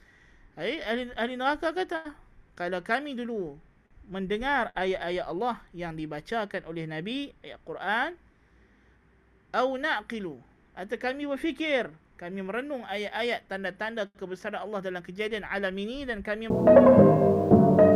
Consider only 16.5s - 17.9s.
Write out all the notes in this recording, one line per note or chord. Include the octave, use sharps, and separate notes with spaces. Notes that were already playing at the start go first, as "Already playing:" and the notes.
Already playing: E2 B2 F#3 A3
D#5
C#5
C5
G2 D#3 G3
G2 D3 F#3 A3
D#5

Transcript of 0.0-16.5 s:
Hai, ahli, ahli neraka kata, kalau kami dulu mendengar ayat-ayat Allah yang dibacakan oleh Nabi, ayat Quran, au naqilu, atau kami berfikir, kami merenung ayat-ayat tanda-tanda kebesaran Allah dalam kejadian alam ini dan kami